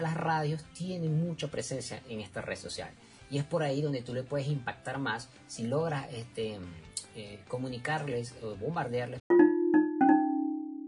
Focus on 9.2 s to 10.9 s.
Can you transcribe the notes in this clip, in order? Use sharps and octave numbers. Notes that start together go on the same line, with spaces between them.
F4
D#4
D#4
C#4
D#4